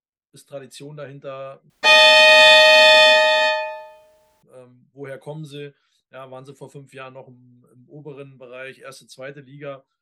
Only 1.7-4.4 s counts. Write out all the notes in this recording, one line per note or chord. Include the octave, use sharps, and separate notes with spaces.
D#5 A5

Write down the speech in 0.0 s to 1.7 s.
ist Tradition dahinter?